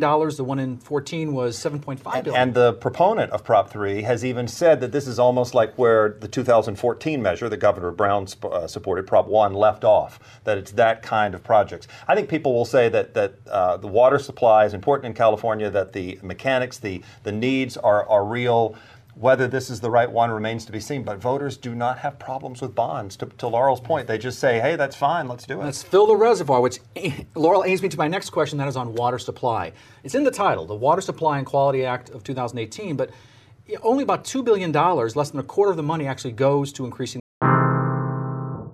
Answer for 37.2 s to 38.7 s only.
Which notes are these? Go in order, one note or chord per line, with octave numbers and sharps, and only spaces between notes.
C3 D#3 E3 G#3 A3 C4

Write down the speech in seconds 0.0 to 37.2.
The one in 14 was $7.5 billion. And the proponent of Prop 3 has even said that this is almost like where the 2014 measure that Governor Brown sp- uh, supported, Prop 1, left off, that it's that kind of projects. I think people will say that, that uh, the water supply is important in California, that the mechanics, the, the needs are, are real. Whether this is the right one remains to be seen, but voters do not have problems with bonds. To, to, Laurel's point, they just say, hey, that's fine, let's do it. Let's fill the reservoir, which Laurel aims me to my next question, that is on water supply. It's in the title, the Water Supply and Quality Act of 2018, but only about $2 billion, less than a quarter of the money, actually goes to increasing